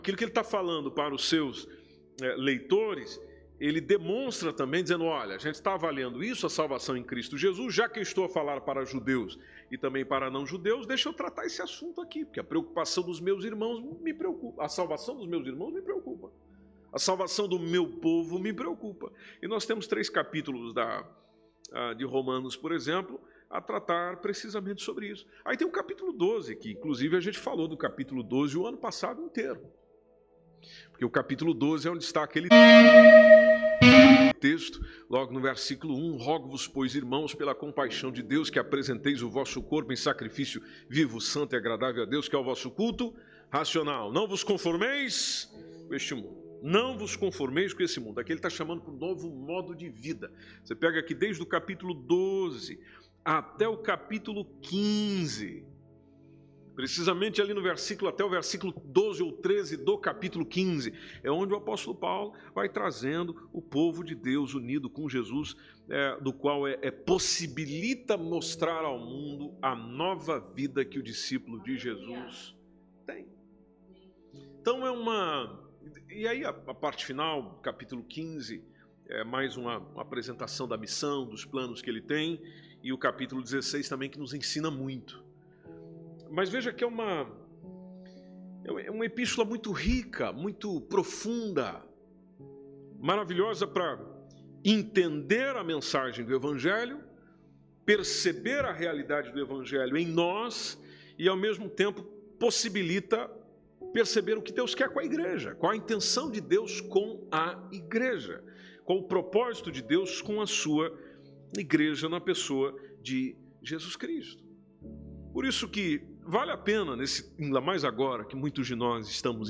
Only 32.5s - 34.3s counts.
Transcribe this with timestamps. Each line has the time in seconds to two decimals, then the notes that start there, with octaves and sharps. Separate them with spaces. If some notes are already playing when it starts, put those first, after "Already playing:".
Already playing: A#3 D#5
33.82 B3
33.92 C4 D#5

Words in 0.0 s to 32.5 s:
aquilo que ele está falando para os seus é, leitores, ele demonstra também, dizendo: olha, a gente está avaliando isso, a salvação em Cristo Jesus, já que eu estou a falar para judeus e também para não-judeus, deixa eu tratar esse assunto aqui, porque a preocupação dos meus irmãos me preocupa, a salvação dos meus irmãos me preocupa. A salvação do meu povo me preocupa. E nós temos três capítulos da, ah, de Romanos, por exemplo, a tratar precisamente sobre isso. Aí tem o capítulo 12, que inclusive a gente falou do capítulo 12 o ano passado inteiro. Porque o capítulo 12 é onde está aquele